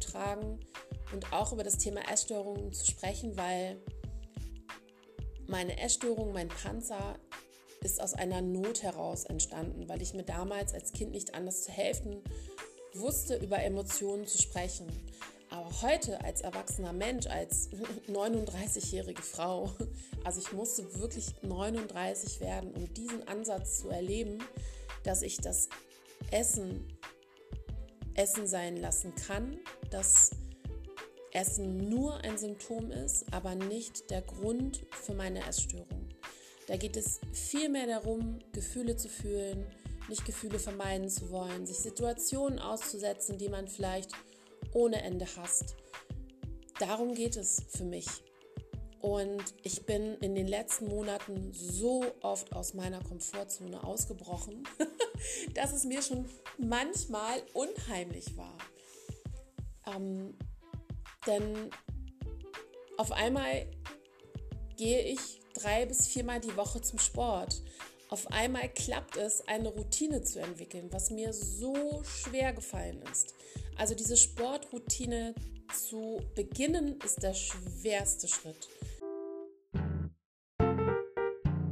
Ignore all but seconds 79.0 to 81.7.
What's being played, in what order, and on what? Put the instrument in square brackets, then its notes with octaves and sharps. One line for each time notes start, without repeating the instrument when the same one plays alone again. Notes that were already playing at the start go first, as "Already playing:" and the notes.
Already playing: [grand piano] E4 G4
[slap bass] E2 D3 G3
[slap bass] F2 C3 G3 C4 [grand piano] F4 A4
[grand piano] A4
G4 A#4
G4 A#4
[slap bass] F2 D3 F3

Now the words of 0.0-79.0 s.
tragen und auch über das Thema Essstörungen zu sprechen, weil meine Essstörung, mein Panzer ist aus einer Not heraus entstanden, weil ich mir damals als Kind nicht anders zu helfen wusste, über Emotionen zu sprechen. Aber heute als erwachsener Mensch, als 39-jährige Frau, also ich musste wirklich 39 werden, um diesen Ansatz zu erleben, dass ich das Essen Essen sein lassen kann, dass Essen nur ein Symptom ist, aber nicht der Grund für meine Essstörung. Da geht es viel mehr darum, Gefühle zu fühlen, nicht Gefühle vermeiden zu wollen, sich Situationen auszusetzen, die man vielleicht ohne Ende hasst. Darum geht es für mich. Und ich bin in den letzten Monaten so oft aus meiner Komfortzone ausgebrochen, dass es mir schon manchmal unheimlich war. Ähm, denn auf einmal gehe ich drei bis viermal die Woche zum Sport. Auf einmal klappt es, eine Routine zu entwickeln, was mir so schwer gefallen ist. Also diese Sportroutine zu beginnen ist der schwerste Schritt.